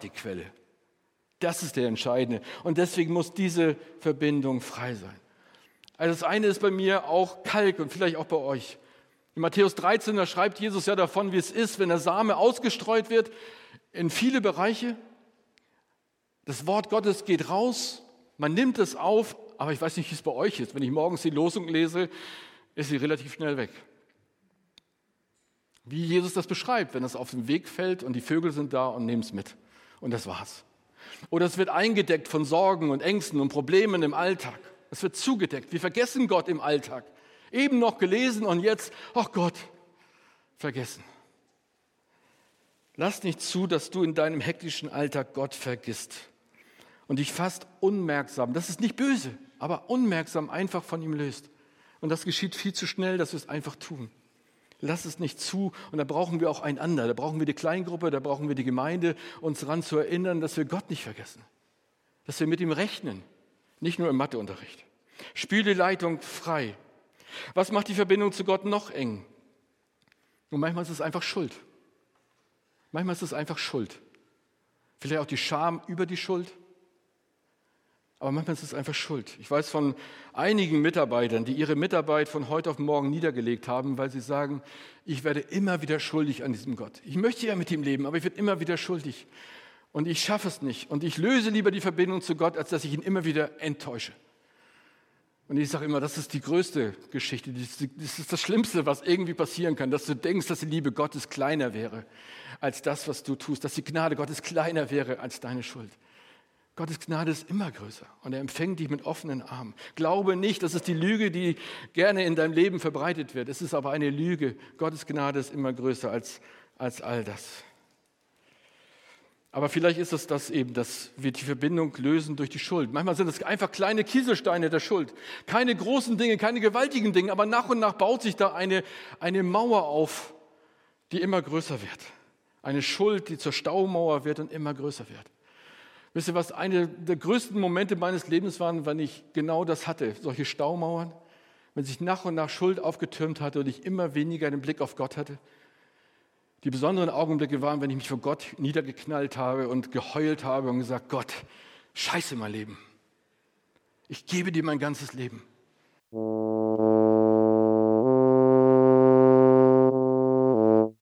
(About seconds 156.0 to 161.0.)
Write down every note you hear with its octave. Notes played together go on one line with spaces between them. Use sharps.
A2
A2
C3
C3
A2